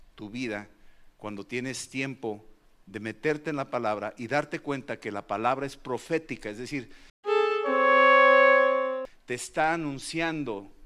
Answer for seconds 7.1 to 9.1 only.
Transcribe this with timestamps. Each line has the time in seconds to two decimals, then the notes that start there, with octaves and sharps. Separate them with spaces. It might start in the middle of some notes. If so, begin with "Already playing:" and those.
7.25 G#4 A4
7.66 C4 C#5